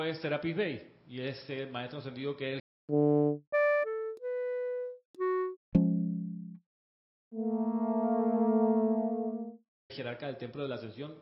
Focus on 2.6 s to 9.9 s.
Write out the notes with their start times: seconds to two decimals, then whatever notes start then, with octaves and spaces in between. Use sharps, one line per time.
2.90 D3
3.53 D5
3.85 A4
4.21 B4
5.19 F#4
5.75 F3 G#3 C#4
7.35 A3 A#3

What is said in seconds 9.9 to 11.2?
el jerarca del templo de la ascensión,